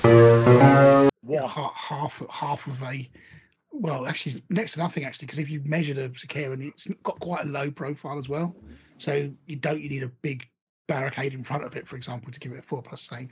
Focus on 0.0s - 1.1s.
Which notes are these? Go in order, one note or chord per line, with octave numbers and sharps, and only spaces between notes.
A#2
B2
C#3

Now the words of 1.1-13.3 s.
you know, ha- half half of a well, actually next to nothing actually because if you measured a Sicaran, it's got quite a low profile as well. So you don't you need a big barricade in front of it, for example, to give it a four plus save.